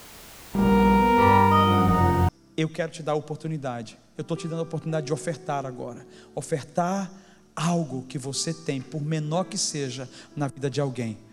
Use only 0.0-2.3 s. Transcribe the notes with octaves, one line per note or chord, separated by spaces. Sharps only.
A#1 G3 B3 A#4
G2 G3 A#5
F#2 F3 D#5 F#5
F1 D#4